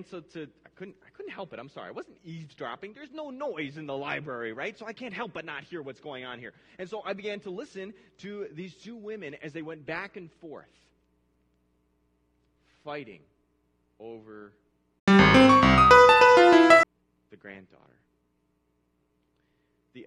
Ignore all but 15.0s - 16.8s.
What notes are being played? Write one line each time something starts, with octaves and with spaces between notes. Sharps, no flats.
G3
G#1
C4
C#6
C2
D#6
B4
A5
B4
F4
E4
E5